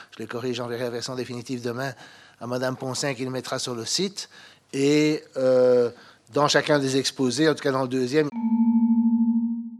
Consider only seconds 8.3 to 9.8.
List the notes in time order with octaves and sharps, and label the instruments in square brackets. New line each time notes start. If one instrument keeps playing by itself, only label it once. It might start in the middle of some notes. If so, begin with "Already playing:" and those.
[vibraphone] A3 A#3